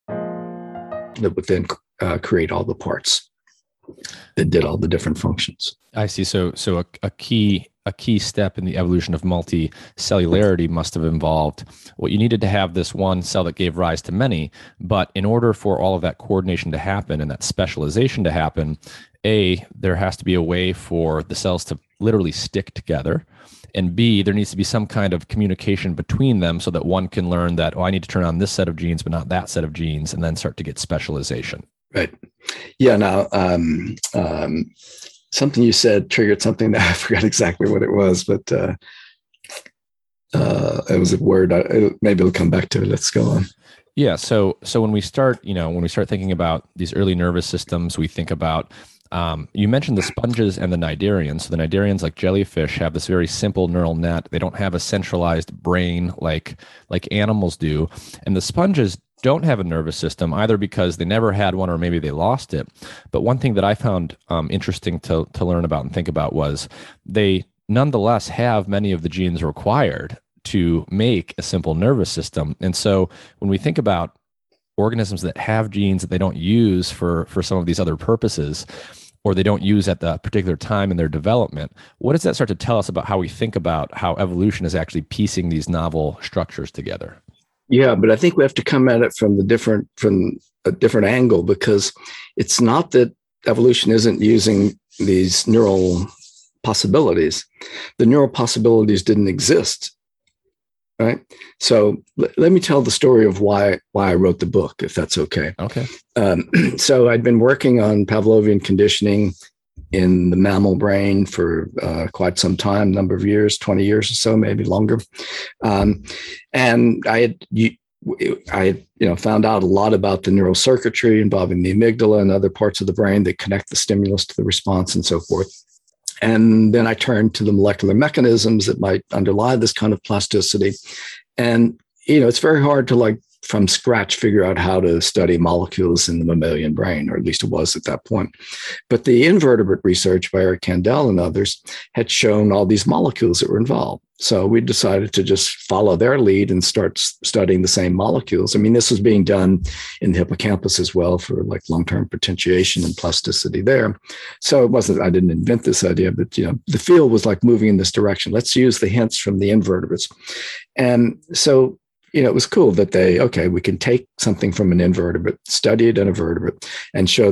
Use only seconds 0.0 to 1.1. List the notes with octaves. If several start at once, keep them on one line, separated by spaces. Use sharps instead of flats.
A#2 F3 G#3 D#5
F5
D#5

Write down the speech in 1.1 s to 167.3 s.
that would then uh, create all the parts that did all the different functions. I see. So, so a, a key a key step in the evolution of multicellularity must have involved what you needed to have this one cell that gave rise to many. But in order for all of that coordination to happen and that specialization to happen, a there has to be a way for the cells to literally stick together. And b there needs to be some kind of communication between them so that one can learn that oh i need to turn on this set of genes but not that set of genes and then start to get specialization. Right. Yeah now um, um, something you said triggered something that i forgot exactly what it was but uh, uh, it was a word. I, maybe it'll come back to it. Let's go on. Yeah. So so when we start you know when we start thinking about these early nervous systems we think about um, you mentioned the sponges and the cnidarians. So the cnidarians, like jellyfish, have this very simple neural net. They don't have a centralized brain like like animals do, and the sponges don't have a nervous system either because they never had one or maybe they lost it. But one thing that I found um, interesting to to learn about and think about was they nonetheless have many of the genes required to make a simple nervous system. And so when we think about organisms that have genes that they don't use for for some of these other purposes or they don't use at the particular time in their development. What does that start to tell us about how we think about how evolution is actually piecing these novel structures together? Yeah, but I think we have to come at it from the different from a different angle because it's not that evolution isn't using these neural possibilities. The neural possibilities didn't exist right? So l- let me tell the story of why why i wrote the book if that's okay. Okay. Um, so i'd been working on pavlovian conditioning in the mammal brain for uh, quite some time number of years 20 years or so maybe longer um, and i had I had, you know, found out a lot about the neural circuitry involving the amygdala and other parts of the brain that connect the stimulus to the response and so forth. And then I turned to the molecular mechanisms that might underlie this kind of plasticity. And, you know, it's very hard to like from scratch figure out how to study molecules in the mammalian brain, or at least it was at that point. But the invertebrate research by Eric Kandel and others had shown all these molecules that were involved. So we decided to just follow their lead and start studying the same molecules. I mean, this was being done in the hippocampus as well for like long-term potentiation and plasticity there. So it wasn't, I didn't invent this idea, but you know, the field was like moving in this direction. Let's use the hints from the invertebrates. And so you know, it was cool that they, okay, we can take something from an invertebrate, study it in a vertebrate, and show